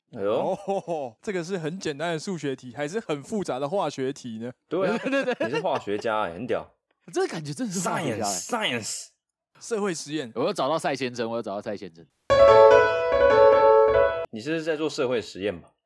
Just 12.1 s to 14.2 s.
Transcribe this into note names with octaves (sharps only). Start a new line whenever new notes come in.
C#5
E5
A4 C#5
B4 E5
C#5
B4
A4 C#5
A4 C#5
C#5
B4 E5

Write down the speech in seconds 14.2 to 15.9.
你是在做社会实验吧？